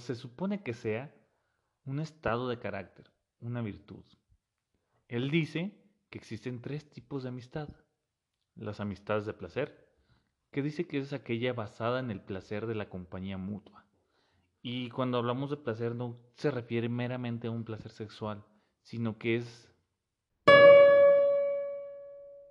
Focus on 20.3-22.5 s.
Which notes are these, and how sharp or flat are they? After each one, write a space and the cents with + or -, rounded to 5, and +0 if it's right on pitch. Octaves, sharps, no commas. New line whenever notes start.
C#5 +35